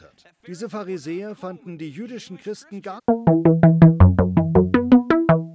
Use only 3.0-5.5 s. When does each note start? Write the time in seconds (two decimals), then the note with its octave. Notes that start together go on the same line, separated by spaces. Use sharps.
3.08 A#3
3.27 E3
3.45 E3
3.63 E3
3.82 E3
4.00 F#2
4.19 F#2
4.37 E3
4.55 F#2
4.74 B3
4.92 B3
5.10 E4
5.29 E3